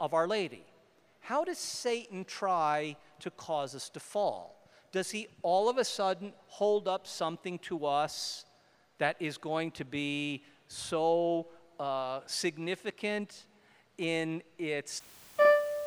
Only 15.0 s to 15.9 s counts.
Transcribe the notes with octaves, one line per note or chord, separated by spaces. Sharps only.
D5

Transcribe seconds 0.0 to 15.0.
of Our Lady. How does Satan try to cause us to fall? Does he all of a sudden hold up something to us that is going to be so uh, significant in its